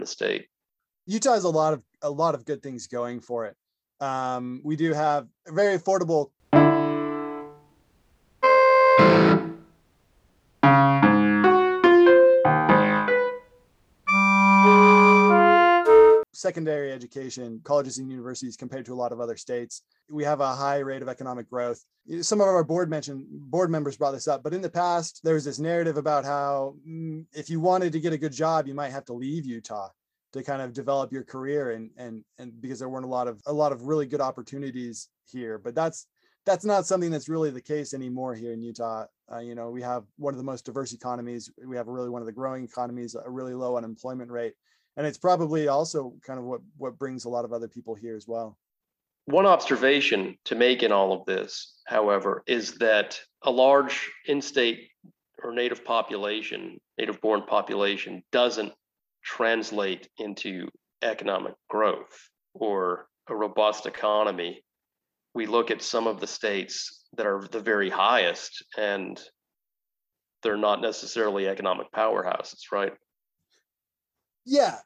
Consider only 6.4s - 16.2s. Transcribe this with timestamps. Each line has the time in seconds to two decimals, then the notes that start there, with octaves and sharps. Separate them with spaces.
6.53 D3 E4
8.43 C5
8.99 E3 G3 A3
10.63 C#3
11.03 G#2
11.44 F#4
11.84 F4
12.06 C5
12.45 D#2
12.69 G#1
13.08 B4
14.09 G3 D6
14.64 G#3 G#4
15.30 F4
15.86 D#4 A4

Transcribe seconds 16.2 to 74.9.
secondary education, colleges and universities compared to a lot of other states. We have a high rate of economic growth. Some of our board mentioned board members brought this up, but in the past there was this narrative about how mm, if you wanted to get a good job, you might have to leave Utah to kind of develop your career and and and because there weren't a lot of a lot of really good opportunities here. But that's that's not something that's really the case anymore here in Utah. Uh, you know, we have one of the most diverse economies. We have really one of the growing economies, a really low unemployment rate and it's probably also kind of what what brings a lot of other people here as well. One observation to make in all of this however is that a large in-state or native population native born population doesn't translate into economic growth or a robust economy. We look at some of the states that are the very highest and they're not necessarily economic powerhouses right yeah